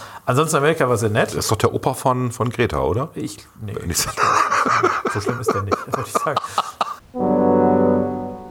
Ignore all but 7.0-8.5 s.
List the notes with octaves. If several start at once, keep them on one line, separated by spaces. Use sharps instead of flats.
G2 D3 F#3 B3